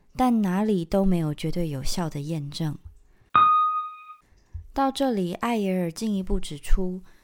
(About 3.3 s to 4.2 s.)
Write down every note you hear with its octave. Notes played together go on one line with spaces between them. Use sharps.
D#6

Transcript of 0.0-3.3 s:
但哪里都没有绝对有效的验证。”